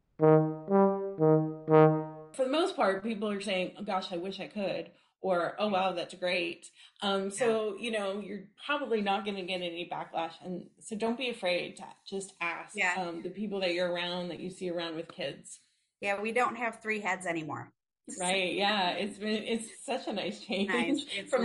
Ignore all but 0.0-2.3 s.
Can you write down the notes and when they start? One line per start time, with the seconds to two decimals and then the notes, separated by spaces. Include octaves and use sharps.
0.21 D#3
0.70 G3
1.20 D#3
1.70 D#3